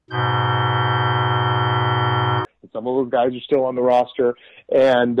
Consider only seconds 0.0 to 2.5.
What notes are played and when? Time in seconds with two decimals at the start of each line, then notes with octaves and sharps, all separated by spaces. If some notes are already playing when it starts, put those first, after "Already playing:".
0.10 G#2 B2 G6